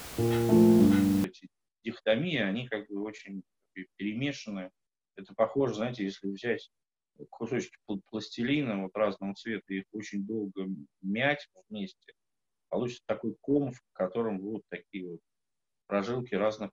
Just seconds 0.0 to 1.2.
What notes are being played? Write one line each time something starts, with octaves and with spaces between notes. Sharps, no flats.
A#2
F3 A3
G2